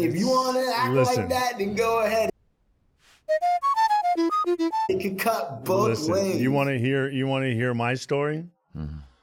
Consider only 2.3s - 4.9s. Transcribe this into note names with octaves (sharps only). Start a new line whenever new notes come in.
D#5
F5
C#6
A5
G#5
F5
E4
D#6
F4
E4
A5